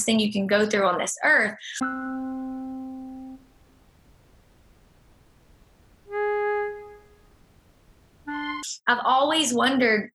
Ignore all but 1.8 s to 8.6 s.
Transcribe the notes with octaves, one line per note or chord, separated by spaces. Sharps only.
C4 E6 F#6
G#4
D4 C6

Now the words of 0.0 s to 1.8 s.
thing you can go through on this earth,